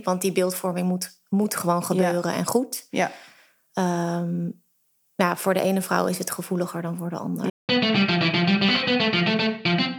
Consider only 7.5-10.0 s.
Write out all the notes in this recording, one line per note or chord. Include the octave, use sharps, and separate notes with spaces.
B3
A3
G3
F3
E3
F3
G3
G3
B3
C4
B3
A3
F3
A3
A3
F3
C4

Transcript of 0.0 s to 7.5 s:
Want die beeldvorming moet, moet gewoon gebeuren en goed. Ja, ja, voor de ene vrouw is het gevoeliger dan voor de andere.